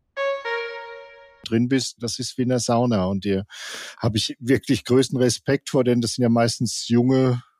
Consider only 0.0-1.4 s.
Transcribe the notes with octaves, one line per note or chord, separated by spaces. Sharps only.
C#5
A#4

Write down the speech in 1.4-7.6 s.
drin bist, das ist wie in der Sauna und dir habe ich wirklich größten Respekt vor, denn das sind ja meistens junge